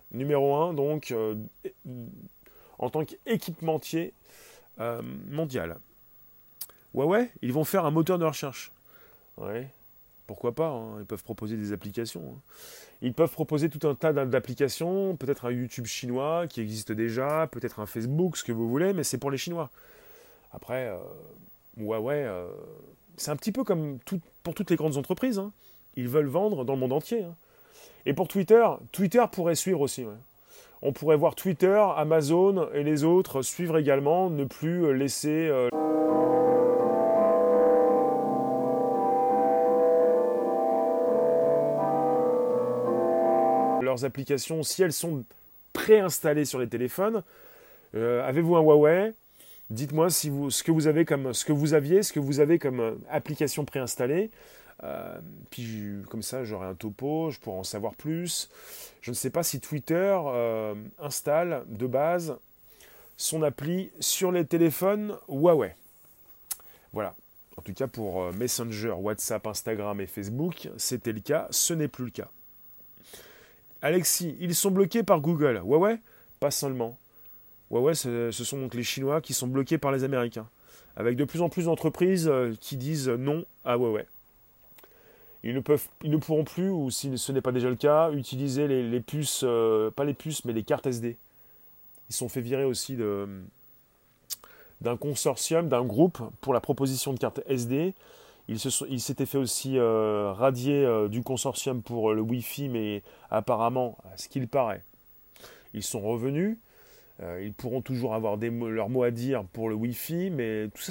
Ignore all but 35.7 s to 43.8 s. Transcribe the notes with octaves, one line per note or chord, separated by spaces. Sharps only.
D#3 F#3 B3 D#4
C3 F3 G#3 B3
F#3 A#3 D4 G4
A#2 F3 A3 D4
G#3 B3 E4
G3 A#3 D#4
D3 F3 G#3 C4
C3 E3 G#3
D3 G3 A#3
G3 B3 D4 F4
E3 A3 C#4 F4
E3 G#3 C#4 E4
A#3 D4 F4 A4
G3 C4 E4
B3 D4 F#4 A#4
D3 F#3 A3
D3 F#3 B3
G3 B3 D#4 G4
F#3 A#3 D4
B2 F#3 A#3
F3 A3 C4 F4
D3 G3 A#3
G#3 C4 E4 G#4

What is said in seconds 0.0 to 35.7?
Numéro 1, donc, euh, en tant qu'équipementier euh, mondial. Huawei, ils vont faire un moteur de recherche. Pourquoi pas, hein. ils peuvent proposer des applications. Hein. Ils peuvent proposer tout un tas d'applications, peut-être un YouTube chinois qui existe déjà, peut-être un Facebook, ce que vous voulez, mais c'est pour les Chinois. Après, euh, Huawei, c'est un petit peu comme pour toutes les grandes entreprises. Hein. Ils veulent vendre dans le monde entier. Et pour Twitter, Twitter pourrait suivre aussi. On pourrait voir Twitter, Amazon et les autres suivre également, ne plus euh, laisser euh,